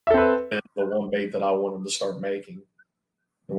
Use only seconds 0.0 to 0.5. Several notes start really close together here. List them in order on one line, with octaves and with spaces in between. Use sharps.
E5 A4 C4 B4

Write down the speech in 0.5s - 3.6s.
in the one bait that I wanted to start making, and